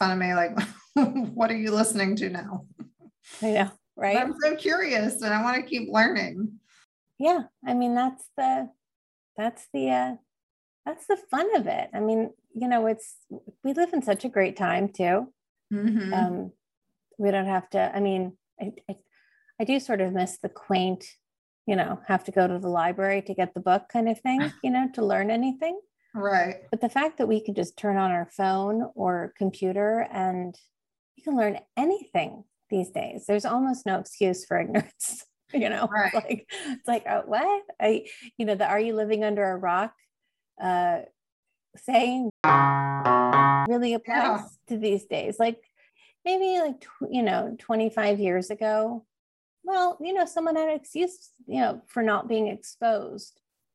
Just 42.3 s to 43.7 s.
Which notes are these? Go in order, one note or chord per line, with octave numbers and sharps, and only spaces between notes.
D#3
C#3
B2
C#3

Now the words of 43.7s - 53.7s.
really applies yeah. to these days. Like maybe like, you know, 25 years ago, well, you know, someone had an excuse, you know, for not being exposed